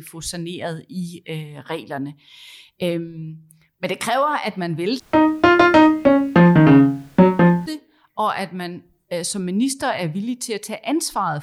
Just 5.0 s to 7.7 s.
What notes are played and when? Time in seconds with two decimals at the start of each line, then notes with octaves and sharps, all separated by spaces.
5.13 D#4
5.44 F4
5.59 F4
5.74 D#4
6.05 C#4
6.36 F3
6.56 D#3
6.67 C#3
7.18 F#3
7.39 F3